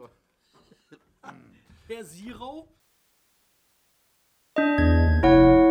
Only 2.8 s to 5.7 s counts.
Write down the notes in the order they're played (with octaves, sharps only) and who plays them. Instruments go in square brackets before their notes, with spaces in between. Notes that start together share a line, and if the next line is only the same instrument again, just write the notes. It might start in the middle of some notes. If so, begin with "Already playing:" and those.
[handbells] D4 D#5
[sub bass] E2 [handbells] G#6
[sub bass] D#2
[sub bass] F1 [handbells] E4 C#5 F#5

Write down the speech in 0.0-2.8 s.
Dor- Herr Sirau.